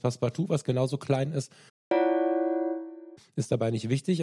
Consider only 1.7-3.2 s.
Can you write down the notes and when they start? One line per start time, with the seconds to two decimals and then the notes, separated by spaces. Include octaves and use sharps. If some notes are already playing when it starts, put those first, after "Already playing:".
1.91 E4 F4 C#5 D5 F#5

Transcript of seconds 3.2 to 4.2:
ist dabei nicht wichtig.